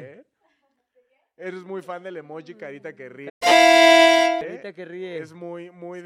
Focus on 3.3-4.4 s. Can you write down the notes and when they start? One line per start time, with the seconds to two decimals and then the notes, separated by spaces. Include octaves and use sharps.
3.42 E4 F5